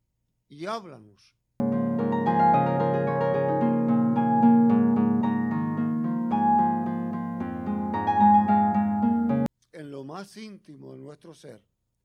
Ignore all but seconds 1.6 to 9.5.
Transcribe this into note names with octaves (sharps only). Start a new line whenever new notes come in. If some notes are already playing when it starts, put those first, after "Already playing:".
Already playing: G#2 C#3 A#3
F3
G#2 A#4
A#5
F3 G#5
F5
C#3 D#5
A#4
F3 A#4
G#4
F3 C#5
A#4
C#3 G#4
D#4
A#3 F4
A#2
A#3 G#5
A#3
G#2
G#2
G#2 A#5
D#3
A#3
F3
G#2 G#5
F3
F3
F3
F2
G#3
G#2 A#5
G#5
G#3 A#5
G#5
G#3 F5
G#3
A#3
C#3